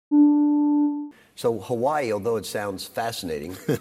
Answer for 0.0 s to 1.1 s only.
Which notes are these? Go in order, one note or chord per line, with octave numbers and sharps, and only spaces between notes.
D4